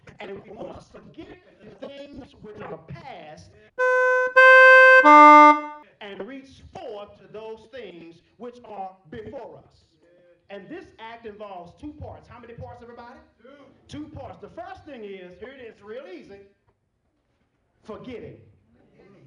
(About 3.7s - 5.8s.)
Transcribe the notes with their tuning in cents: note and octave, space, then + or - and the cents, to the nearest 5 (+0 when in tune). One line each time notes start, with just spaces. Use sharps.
B4 +45
C5 -10
D4 +30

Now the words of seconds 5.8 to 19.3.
and reach forth to those things which are before us. And this act involves two parts. How many parts, everybody? Two. Two parts. The first thing is, here it is, real easy forgetting.